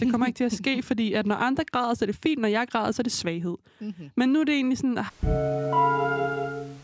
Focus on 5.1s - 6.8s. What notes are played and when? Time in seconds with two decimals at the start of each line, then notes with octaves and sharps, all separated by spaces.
5.23 C#3 A4 D#5 F#5
5.73 G#4 F5 B5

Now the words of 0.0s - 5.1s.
Det kommer ikke til at ske, fordi at når andre græder, så er det fint. Når jeg græder, så er det svaghed. Mm-hmm. Men nu er det egentlig sådan, ah,